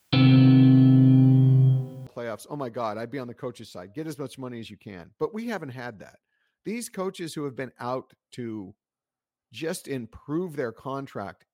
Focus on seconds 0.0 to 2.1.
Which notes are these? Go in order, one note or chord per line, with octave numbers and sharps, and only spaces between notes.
C3 D#3 B3 C4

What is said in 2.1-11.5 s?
playoffs, oh my God, I'd be on the coach's side. Get as much money as you can. But we haven't had that. These coaches who have been out to just improve their contract